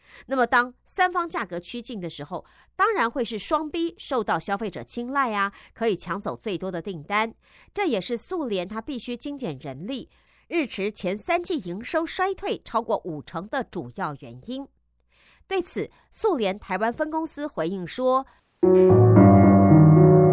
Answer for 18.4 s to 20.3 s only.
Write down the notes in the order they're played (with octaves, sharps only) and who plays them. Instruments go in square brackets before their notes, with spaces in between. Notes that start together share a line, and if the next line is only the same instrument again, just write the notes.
[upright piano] F#3
A1
G2
G2
D#3
F#3